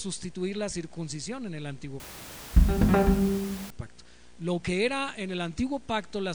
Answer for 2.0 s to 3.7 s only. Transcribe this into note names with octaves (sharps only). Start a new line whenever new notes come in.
G#3
G3
G#3
F#3
G3
G3